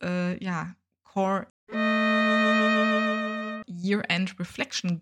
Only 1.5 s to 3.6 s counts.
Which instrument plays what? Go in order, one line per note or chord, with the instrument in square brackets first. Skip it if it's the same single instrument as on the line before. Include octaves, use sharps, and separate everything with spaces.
[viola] A3 D#5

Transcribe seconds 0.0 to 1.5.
äh, ja, Core